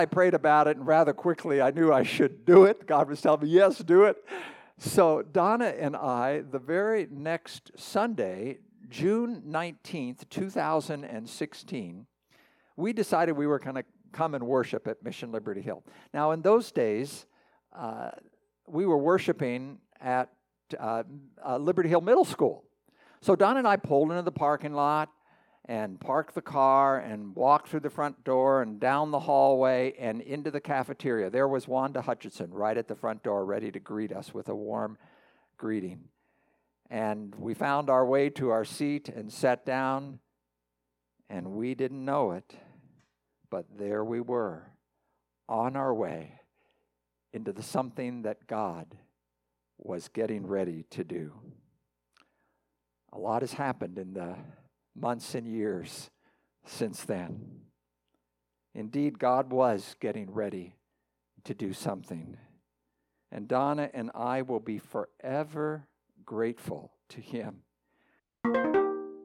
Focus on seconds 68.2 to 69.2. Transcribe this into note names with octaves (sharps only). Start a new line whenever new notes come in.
A#3
C5
D#4
G4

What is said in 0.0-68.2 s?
prayed about it, and rather quickly I knew I should do it. God was telling me, yes, do it. So, Donna and I, the very next Sunday, June 19th, 2016, we decided we were going to come and worship at Mission Liberty Hill. Now, in those days, uh, we were worshiping at uh, uh, Liberty Hill Middle School. So Don and I pulled into the parking lot and park the car and walk through the front door and down the hallway and into the cafeteria. There was Wanda Hutchinson right at the front door, ready to greet us with a warm greeting. And we found our way to our seat and sat down, and we didn't know it, but there we were, on our way into the something that God was getting ready to do. A lot has happened in the months and years since then. Indeed, God was getting ready to do something. And Donna and I will be forever grateful to Him